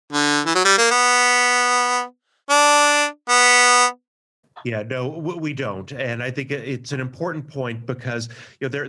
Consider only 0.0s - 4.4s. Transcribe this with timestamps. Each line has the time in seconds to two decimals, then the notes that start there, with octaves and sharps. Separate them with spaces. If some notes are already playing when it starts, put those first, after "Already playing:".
0.13 D3
0.46 E3
0.55 F#3
0.65 G3
0.78 A#3
0.91 B3
2.50 D4
3.29 B3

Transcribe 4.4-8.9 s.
Yeah, no, we don't, and I think it's an important point because you know there